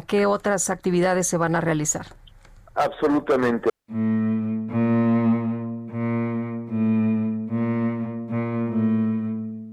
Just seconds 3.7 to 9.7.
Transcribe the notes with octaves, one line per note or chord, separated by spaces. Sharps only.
A2
A#2
A#2
A2
A#2
A#2
A2